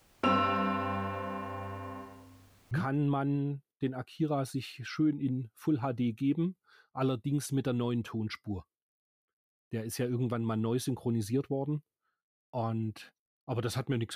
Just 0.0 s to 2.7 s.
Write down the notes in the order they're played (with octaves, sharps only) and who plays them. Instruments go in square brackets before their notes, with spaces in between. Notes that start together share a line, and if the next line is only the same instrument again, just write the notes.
[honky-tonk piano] G2 C4 E6 F7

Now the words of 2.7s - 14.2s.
kann man den Akira sich schön in Full HD geben, allerdings mit der neuen Tonspur. Der ist ja irgendwann mal neu synchronisiert worden. Und aber das hat mir nichts